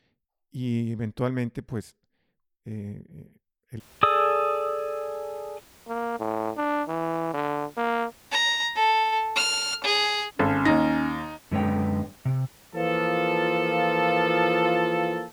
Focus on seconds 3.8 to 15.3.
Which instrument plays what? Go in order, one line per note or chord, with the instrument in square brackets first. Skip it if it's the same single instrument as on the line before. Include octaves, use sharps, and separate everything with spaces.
[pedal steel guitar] G#4 A4 D5 D#6 E6
[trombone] A#3
A2
D4
E3
D3
A#3
[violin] A#5
A4
F6
G#4
[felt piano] G#1 A4 [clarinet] C#4
[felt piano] D#2 A#6 [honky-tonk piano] D#4
[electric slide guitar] F#2 D3 G#3 B4 C#5 G5
C3
[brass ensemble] E3 F3 A#3 F4 A4